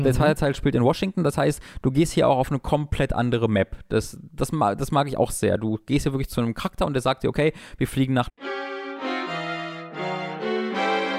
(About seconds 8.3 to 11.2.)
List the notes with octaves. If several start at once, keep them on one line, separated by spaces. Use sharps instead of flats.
C#4 G4
C4 D#4 F4 F#4
E3 D#5 F5
D#3 F#3 F5
A3 F#4 C5
G3 C#4 E4 A4 C5 G5